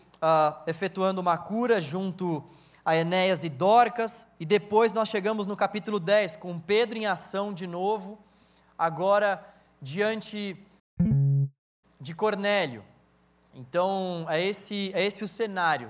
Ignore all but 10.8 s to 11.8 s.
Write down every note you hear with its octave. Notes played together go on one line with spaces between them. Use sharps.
F3
A3
C#3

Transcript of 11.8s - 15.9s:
de Cornélio. Então, é esse, é esse o cenário.